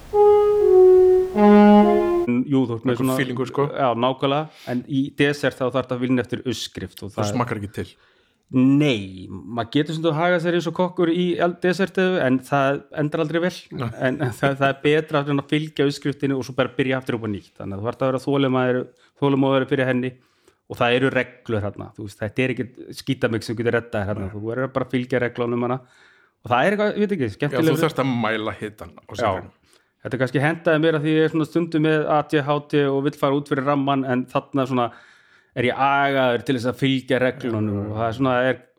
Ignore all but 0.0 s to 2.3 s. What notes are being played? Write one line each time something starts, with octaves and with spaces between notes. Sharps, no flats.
G#4
F#4
G#3
F4